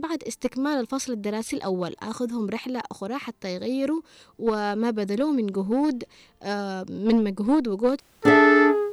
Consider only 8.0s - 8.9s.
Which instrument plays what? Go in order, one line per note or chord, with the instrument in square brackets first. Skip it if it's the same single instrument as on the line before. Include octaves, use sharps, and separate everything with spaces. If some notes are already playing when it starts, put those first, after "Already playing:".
[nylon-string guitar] D4 E5 [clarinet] G#4 [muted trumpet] A4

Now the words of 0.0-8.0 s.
بعد استكمال الفصل الدراسي الأول أخذهم رحلة أخرى حتى يغيروا وما بذلوه من جهود آه، من مجهود وجهد